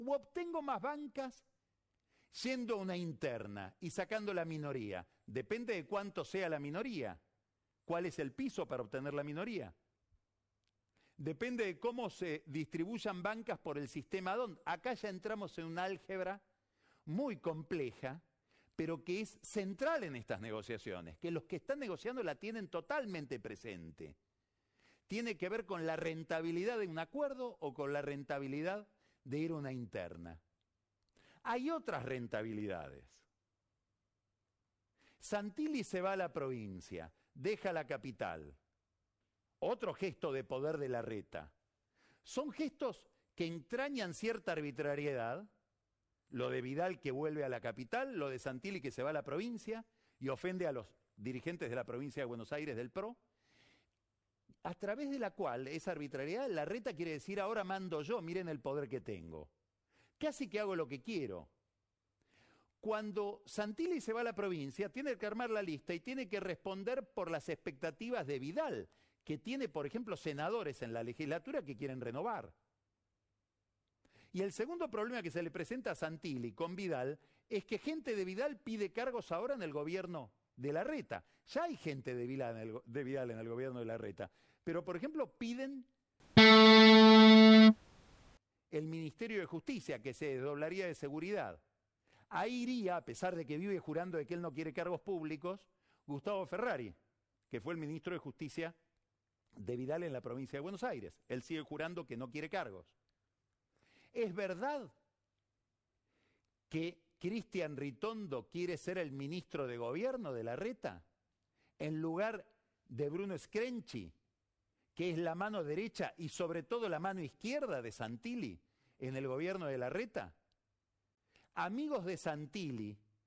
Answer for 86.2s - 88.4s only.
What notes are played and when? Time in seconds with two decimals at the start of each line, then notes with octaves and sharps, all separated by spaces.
86.38 A3